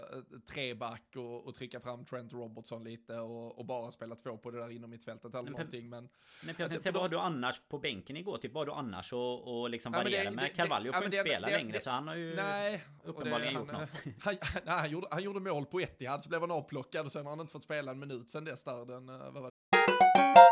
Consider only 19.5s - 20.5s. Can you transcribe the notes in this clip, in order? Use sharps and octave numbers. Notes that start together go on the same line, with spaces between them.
G#4 A#4 G5
B4
F#5
C#4 G5
C5 F5 A#5